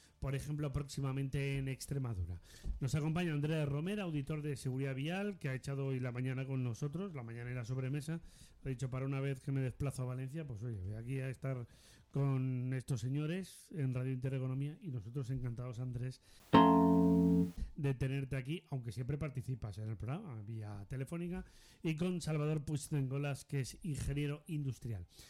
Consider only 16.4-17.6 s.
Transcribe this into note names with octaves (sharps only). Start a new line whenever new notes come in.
F2 A3 C#4 A#5 C6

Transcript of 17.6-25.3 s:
de tenerte aquí, aunque siempre participas en el programa vía telefónica, y con Salvador Puigdengolas, que es ingeniero industrial.